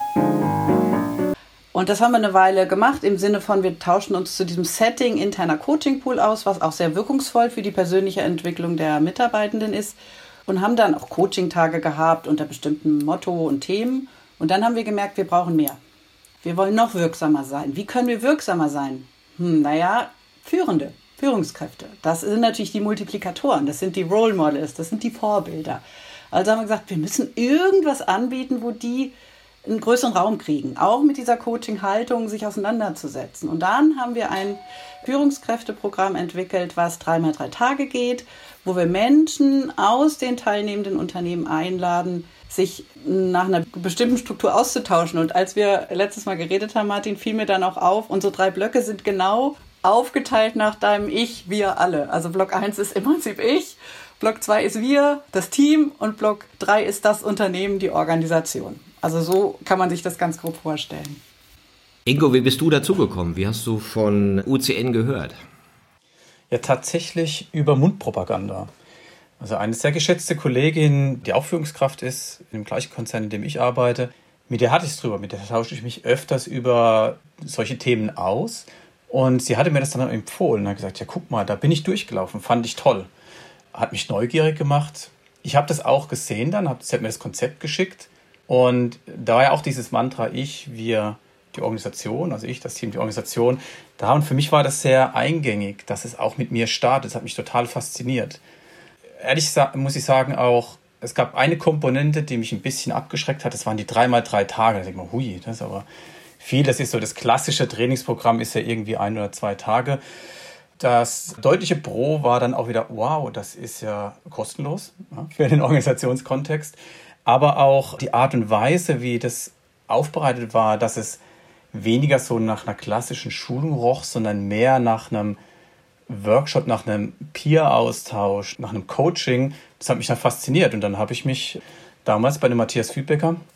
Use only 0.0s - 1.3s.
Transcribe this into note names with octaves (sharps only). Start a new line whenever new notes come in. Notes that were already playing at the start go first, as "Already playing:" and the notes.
Already playing: G#5
D3 F3 G#3 D#4
G#1
G#2 F#3 A#3 D#4
A#1
F#3 D4